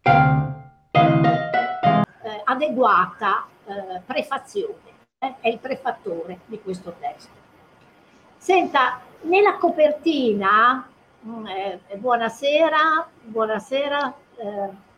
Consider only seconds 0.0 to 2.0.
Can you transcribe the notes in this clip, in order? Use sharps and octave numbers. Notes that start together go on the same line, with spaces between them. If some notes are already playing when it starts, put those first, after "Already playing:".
D2 C3 F5 G5
D2 C3 E3 D#5 F5
D#5 F5
E5 F#5
C3 E3 G#3 D#5 F5